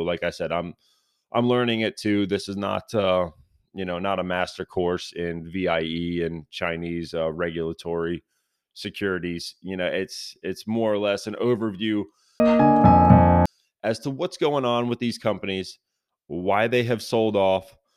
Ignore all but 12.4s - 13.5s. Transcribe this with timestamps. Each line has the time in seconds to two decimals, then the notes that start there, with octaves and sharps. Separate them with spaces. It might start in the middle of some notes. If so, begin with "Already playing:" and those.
Already playing: A#3 D#5
12.59 D3 G#5
12.84 F2 G#5
13.10 F2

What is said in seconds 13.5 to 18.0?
as to what's going on with these companies, why they have sold off,